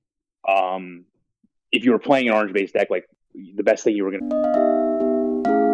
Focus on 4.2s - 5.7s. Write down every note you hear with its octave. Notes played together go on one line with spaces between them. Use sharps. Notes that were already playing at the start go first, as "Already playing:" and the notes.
Already playing: B3 D4
D#5
F5
B3 D#4 G4 E5
B3 D#4 G4
A3 C#4 E4 G#4 F5